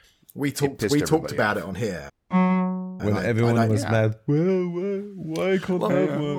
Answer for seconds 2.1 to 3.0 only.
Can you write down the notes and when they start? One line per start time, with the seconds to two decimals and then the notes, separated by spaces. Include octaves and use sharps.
2.32 F#3